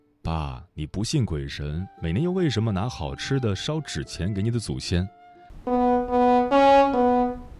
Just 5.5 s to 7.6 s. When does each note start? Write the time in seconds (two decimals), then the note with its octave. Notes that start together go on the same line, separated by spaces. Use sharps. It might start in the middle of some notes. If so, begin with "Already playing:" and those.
5.67 B3
6.09 B3
6.51 C#4
6.93 B3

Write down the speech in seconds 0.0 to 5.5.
：‘爸，你不信鬼神，每年又为什么拿好吃的烧纸钱给你的祖先？’